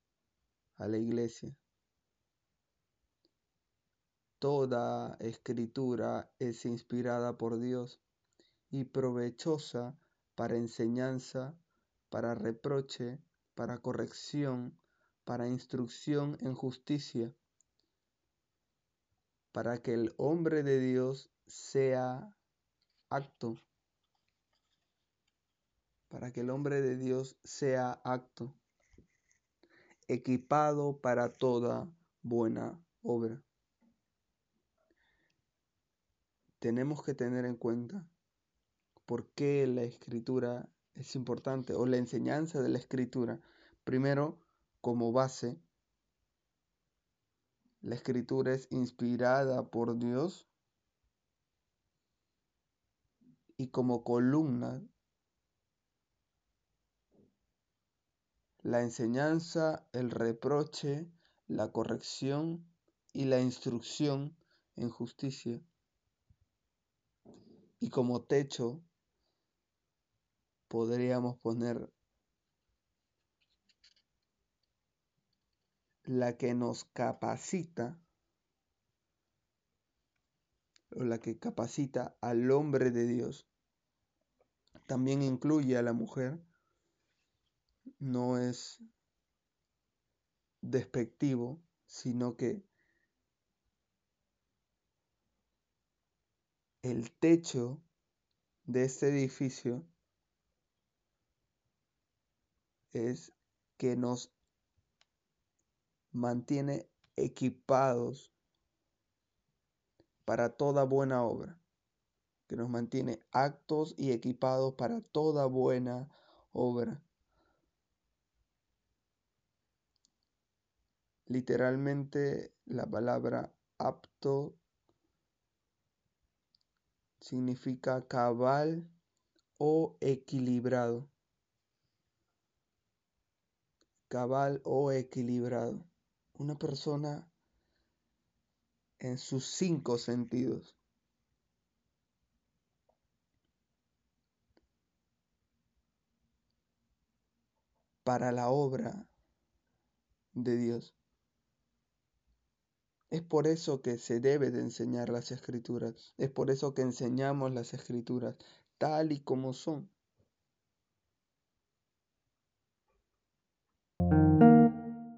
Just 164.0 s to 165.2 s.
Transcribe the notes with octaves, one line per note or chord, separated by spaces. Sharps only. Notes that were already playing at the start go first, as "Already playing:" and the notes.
Already playing: F2
D#3
A#3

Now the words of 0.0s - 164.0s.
a la iglesia. Toda escritura es inspirada por Dios y provechosa para enseñanza, para reproche, para corrección, para instrucción en justicia, para que el hombre de Dios sea acto, para que el hombre de Dios sea acto, equipado para toda buena obra. tenemos que tener en cuenta por qué la escritura es importante o la enseñanza de la escritura. Primero, como base, la escritura es inspirada por Dios y como columna, la enseñanza, el reproche, la corrección y la instrucción en justicia. Y como techo podríamos poner la que nos capacita o la que capacita al hombre de Dios, también incluye a la mujer, no es despectivo, sino que el techo de este edificio es que nos mantiene equipados para toda buena obra, que nos mantiene actos y equipados para toda buena obra. Literalmente la palabra apto significa cabal o equilibrado. Cabal o equilibrado. Una persona en sus cinco sentidos. Para la obra de Dios. Es por eso que se debe de enseñar las escrituras. Es por eso que enseñamos las escrituras tal y como son.